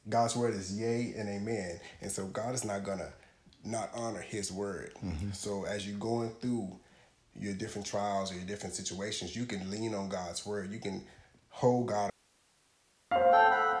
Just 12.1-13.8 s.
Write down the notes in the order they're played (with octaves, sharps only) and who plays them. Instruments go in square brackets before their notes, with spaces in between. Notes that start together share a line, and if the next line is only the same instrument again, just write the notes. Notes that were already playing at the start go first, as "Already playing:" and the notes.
[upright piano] C5 F5
[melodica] A4 G5
F#5 B5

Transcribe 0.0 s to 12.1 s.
God's word is yea and amen, and so God is not gonna not honor His word. Mm-hmm. So as you're going through your different trials or your different situations, you can lean on God's word. You can hold God